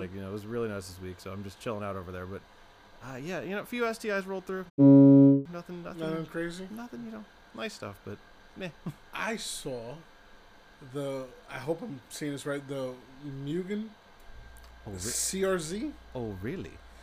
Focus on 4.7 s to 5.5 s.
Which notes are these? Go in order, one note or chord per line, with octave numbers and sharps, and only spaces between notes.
C#3